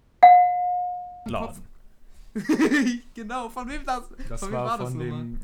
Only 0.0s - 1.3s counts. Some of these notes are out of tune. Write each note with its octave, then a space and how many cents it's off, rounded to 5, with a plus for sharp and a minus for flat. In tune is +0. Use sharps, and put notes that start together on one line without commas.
F5 +45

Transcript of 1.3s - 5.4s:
im Kopf. genau, von wem das? Das von wem war, das von dem